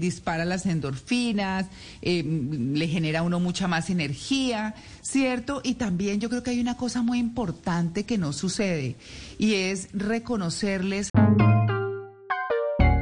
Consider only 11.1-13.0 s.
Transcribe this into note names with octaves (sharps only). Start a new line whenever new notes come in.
G#2 C3 G#3 A3
A2 D#4 F5 C6 D#7
G4 F6
F#5 C6 G6
A#4 D5
G1 D#2 A#2 C#4 F#5 C7